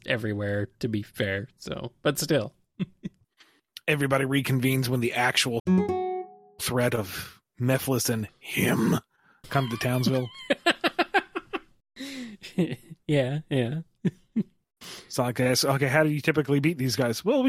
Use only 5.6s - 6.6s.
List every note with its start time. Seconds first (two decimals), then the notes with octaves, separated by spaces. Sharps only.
5.67 F#3
5.78 G#4
5.89 F#4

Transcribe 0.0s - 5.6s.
everywhere, to be fair. So, but still. Everybody reconvenes when the actual